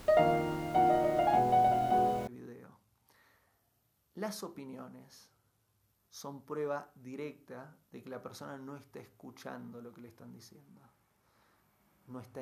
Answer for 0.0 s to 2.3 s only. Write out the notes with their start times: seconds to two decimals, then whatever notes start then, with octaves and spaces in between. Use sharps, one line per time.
0.08 D#5
0.17 F2 D#3 A#3 F5
0.75 F2 D#3 A#3 F#5
0.89 D#5
1.04 D#5
1.19 F5
1.27 G#5
1.33 B2 G#3 B3 F#5
1.52 F#5
1.64 F#5
1.72 F5
1.90 B2 G#3 B3 F#5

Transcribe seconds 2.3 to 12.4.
video. Las opiniones son prueba directa de que la persona no está escuchando lo que le están diciendo no está